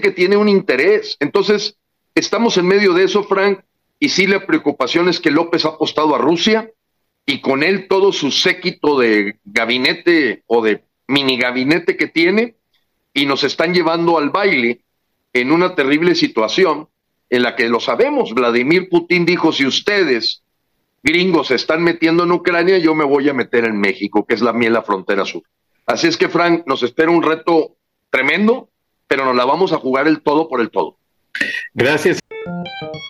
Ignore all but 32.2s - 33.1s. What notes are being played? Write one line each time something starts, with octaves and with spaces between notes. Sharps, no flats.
A4
F3
G5
D#3
C#6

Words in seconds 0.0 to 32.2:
que tiene un interés. Entonces, estamos en medio de eso, Frank, y sí la preocupación es que López ha apostado a Rusia, y con él todo su séquito de gabinete o de mini gabinete que tiene y nos están llevando al baile en una terrible situación en la que lo sabemos, Vladimir Putin dijo, si ustedes, gringos, se están metiendo en Ucrania, yo me voy a meter en México, que es la mía la frontera sur. Así es que, Frank, nos espera un reto tremendo, pero nos la vamos a jugar el todo por el todo. Gracias,